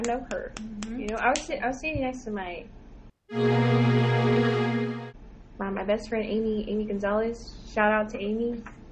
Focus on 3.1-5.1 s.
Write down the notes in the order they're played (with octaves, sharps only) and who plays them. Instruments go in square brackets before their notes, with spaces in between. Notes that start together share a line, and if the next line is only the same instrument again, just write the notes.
[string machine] B2 A#3 G#4